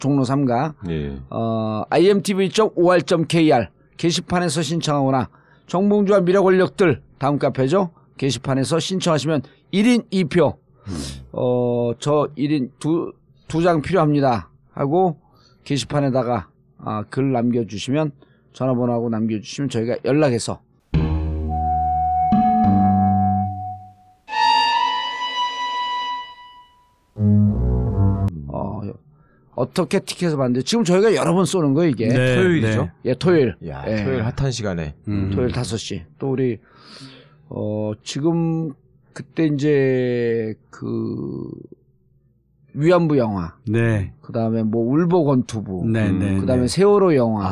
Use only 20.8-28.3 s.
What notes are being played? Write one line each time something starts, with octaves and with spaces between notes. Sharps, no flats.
D#2 A#3
F#5
A3
G2
A5 A#5
B5
G#2
B1
G2